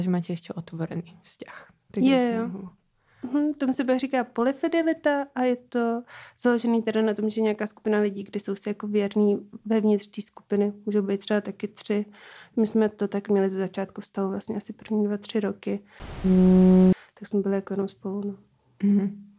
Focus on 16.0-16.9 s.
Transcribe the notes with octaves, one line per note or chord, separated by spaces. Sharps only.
F#3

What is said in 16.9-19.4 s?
tak jsme byli jako jenom spolu. No. Mm-hmm.